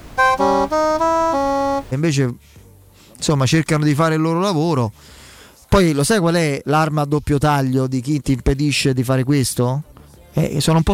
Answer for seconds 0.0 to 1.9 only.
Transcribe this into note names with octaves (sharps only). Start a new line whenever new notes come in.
C5 G5
G3 C#4
D#4
E4
C#4